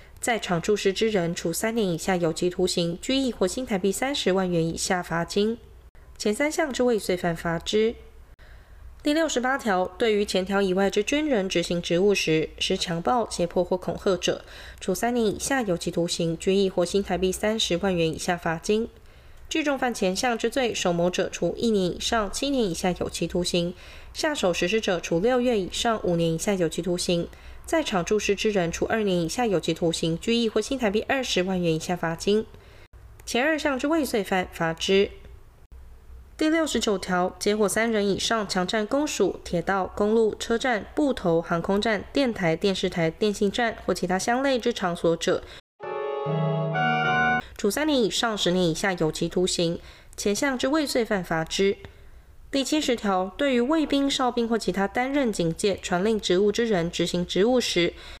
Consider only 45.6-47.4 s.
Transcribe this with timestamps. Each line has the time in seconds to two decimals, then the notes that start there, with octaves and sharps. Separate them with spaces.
45.83 F#4 G#4 A4 C#5 D5
46.25 D#3 F#3 E5
46.74 A#3 C#5 F#5 D6 F6
47.04 C2 F#5 C6